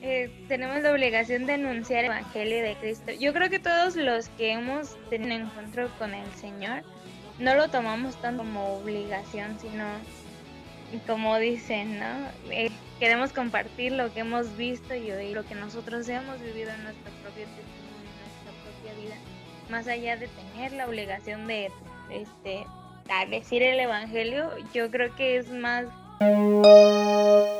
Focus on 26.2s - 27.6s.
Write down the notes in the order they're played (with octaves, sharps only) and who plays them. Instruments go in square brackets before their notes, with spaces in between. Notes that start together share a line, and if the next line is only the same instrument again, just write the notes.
[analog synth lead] G#3
[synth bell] D#5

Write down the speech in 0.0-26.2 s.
eh, tenemos la obligación de anunciar el Evangelio de Cristo. Yo creo que todos los que hemos tenido encuentro con el Señor, no lo tomamos tanto como obligación, sino como dicen, ¿no? Eh, queremos compartir lo que hemos visto y oír, lo que nosotros hemos vivido en nuestro propio testimonio, en nuestra propia vida, más allá de tener la obligación de este decir el evangelio, yo creo que es más